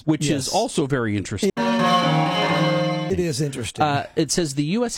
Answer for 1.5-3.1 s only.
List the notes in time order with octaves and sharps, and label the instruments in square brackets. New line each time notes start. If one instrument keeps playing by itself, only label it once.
[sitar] F#3 [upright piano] A#3
[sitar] F3
[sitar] D#3 [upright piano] C#4
[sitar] F3
G#3
F#3
[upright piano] D#3 [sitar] F3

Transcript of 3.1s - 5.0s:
It is interesting. Uh, it says the U.S.